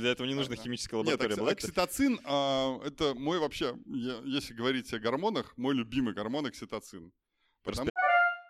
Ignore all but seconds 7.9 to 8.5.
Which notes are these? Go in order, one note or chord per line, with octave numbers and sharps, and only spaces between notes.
F#5
D5
F5